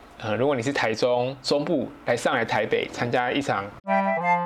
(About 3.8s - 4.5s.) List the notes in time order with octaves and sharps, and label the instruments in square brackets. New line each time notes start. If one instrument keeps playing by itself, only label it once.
[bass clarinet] G3 [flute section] E5 G5
[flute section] E5 G5
[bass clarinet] E3
[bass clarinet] F3 [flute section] F5 A5